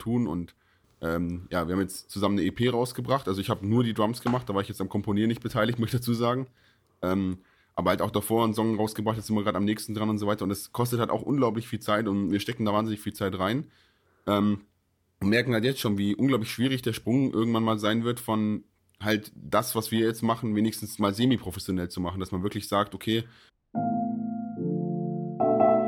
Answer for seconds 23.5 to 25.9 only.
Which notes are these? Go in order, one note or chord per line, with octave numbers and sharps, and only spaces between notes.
A2 E3 B3 F5
D3 F3 A3
B2 A3 D4 E5
E5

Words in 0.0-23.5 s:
tun und ähm, ja, wir haben jetzt zusammen eine EP rausgebracht. Also ich habe nur die Drums gemacht, da war ich jetzt am Komponieren nicht beteiligt, möchte ich dazu sagen. Ähm, aber halt auch davor einen Song rausgebracht, jetzt sind wir gerade am nächsten dran und so weiter. Und es kostet halt auch unglaublich viel Zeit und wir stecken da wahnsinnig viel Zeit rein. Ähm, und merken halt jetzt schon, wie unglaublich schwierig der Sprung irgendwann mal sein wird von halt das, was wir jetzt machen, wenigstens mal semi-professionell zu machen, dass man wirklich sagt, okay,